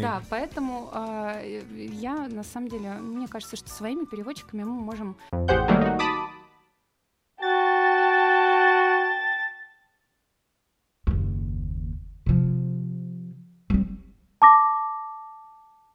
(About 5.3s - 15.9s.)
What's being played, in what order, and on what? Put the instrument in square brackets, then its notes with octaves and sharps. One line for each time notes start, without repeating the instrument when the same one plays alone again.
[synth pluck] F2
A1 G4 G#4 C5 F#5 G6
D#3 F#3 G3 A3 A#3
D#4 F#4
A5 B5 D6 D#6
[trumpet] F#4 [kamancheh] G5 A5 [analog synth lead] A6
[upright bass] F#1 D#2
C3 F3
G3 C4
[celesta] A5 D6 A#6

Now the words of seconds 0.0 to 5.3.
Да, поэтому э, я, на самом деле, мне кажется, что своими переводчиками мы можем